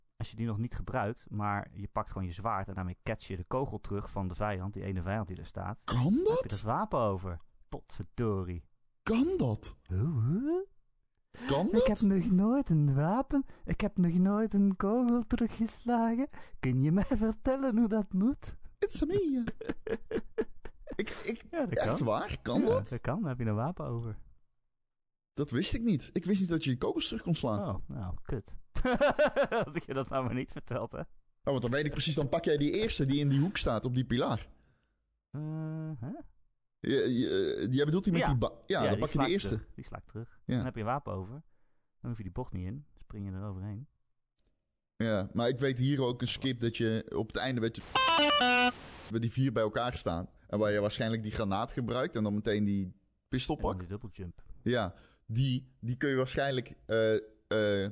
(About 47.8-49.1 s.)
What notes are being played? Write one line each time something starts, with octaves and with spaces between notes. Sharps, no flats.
C5
E4
D4
D5
B3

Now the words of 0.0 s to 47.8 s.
als je die nog niet gebruikt, maar je pakt gewoon je zwaard en daarmee catch je de kogel terug van de vijand, die ene vijand die er staat. Kan Dan heb je dat? dat wapen over. Potverdorie. Kan dat? Hoe? Kan Ik dat? heb nog nooit een wapen. Ik heb nog nooit een kogel teruggeslagen. Kun je mij vertellen hoe dat moet? It's me. ik, ik, Ja, dat echt kan. waar? Kan Ja, dat? Dat kan, dan heb je een wapen over. Dat wist ik niet. Ik wist niet dat je je kogels terug kon slaan. Oh, nou, kut. Had ik je dat nou maar niet verteld, hè? Oh, want dan weet ik precies. Dan pak jij die eerste die in die hoek staat, op die pilaar. Eh, hè? Je, je, jij bedoelt die met Ja. die... ja, dan die pak je ik eerste. Terug. Die sla ik terug. Dan heb je wapen over. Dan hoef je die bocht niet in. Spring je er overheen. Ja, maar ik weet hier ook een skip dat je op het einde weet je,